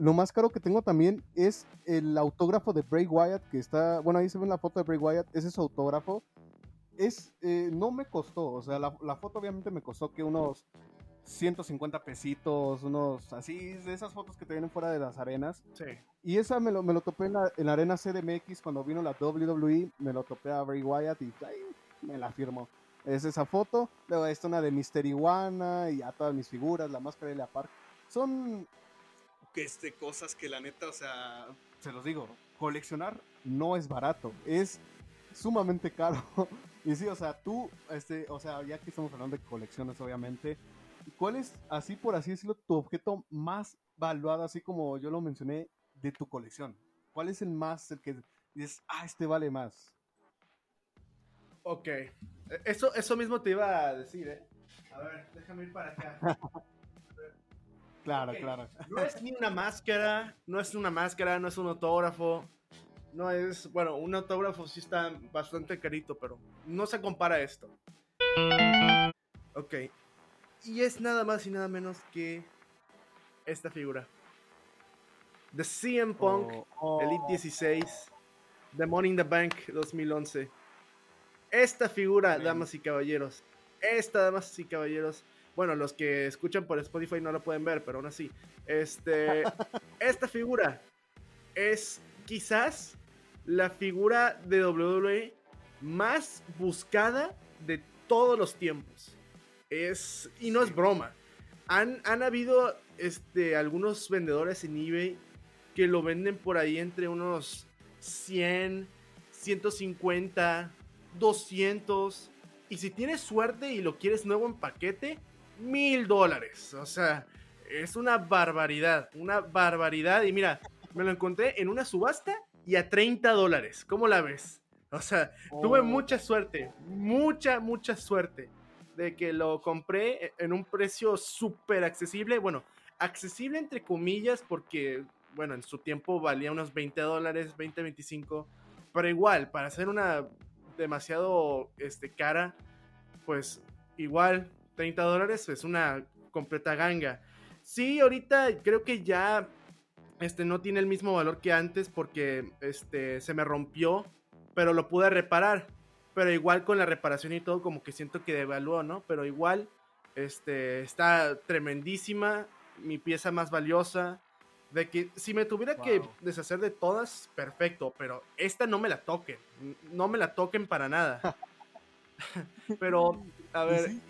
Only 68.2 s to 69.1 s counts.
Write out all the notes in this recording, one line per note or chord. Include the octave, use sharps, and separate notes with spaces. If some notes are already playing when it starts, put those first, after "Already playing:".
Already playing: B4
E3
F#5
A3 F5
F#5
E3
G5